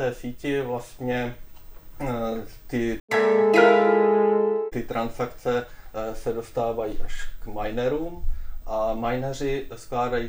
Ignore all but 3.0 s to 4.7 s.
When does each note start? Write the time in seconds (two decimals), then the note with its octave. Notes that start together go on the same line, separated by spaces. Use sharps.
3.11 A#2 G#3 A4 E5 G#6 B6
3.54 E4 F4 A4 A#4 B6 D#7